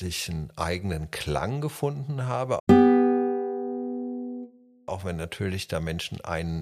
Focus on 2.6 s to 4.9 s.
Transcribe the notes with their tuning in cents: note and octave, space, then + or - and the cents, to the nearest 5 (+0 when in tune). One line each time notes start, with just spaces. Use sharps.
B3 +0 G4 +20